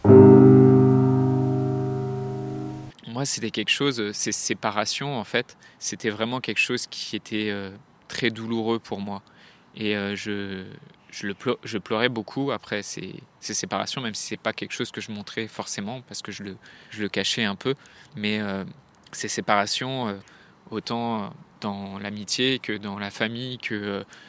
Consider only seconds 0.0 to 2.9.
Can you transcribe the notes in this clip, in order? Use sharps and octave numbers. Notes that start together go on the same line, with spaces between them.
G#2 C3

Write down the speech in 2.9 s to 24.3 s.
Moi c'était quelque chose, ces séparations en fait, c'était vraiment quelque chose qui était euh, très douloureux pour moi et euh, je, je, le je pleurais beaucoup après ces, ces séparations même si c'est pas quelque chose que je montrais forcément parce que je le, je le cachais un peu mais euh, ces séparations autant dans l'amitié que dans la famille, que euh,